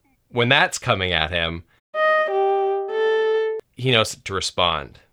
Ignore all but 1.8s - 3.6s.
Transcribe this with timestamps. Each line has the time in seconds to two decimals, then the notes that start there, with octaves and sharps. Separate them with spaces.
1.96 D#5
2.31 G4
2.92 A4